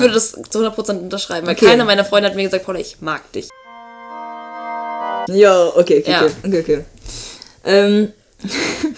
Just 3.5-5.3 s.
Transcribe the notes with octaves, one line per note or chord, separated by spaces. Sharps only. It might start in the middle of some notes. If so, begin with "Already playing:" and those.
Already playing: C5 C6
A#3
D#4
A#3
C6
G3 B4 B5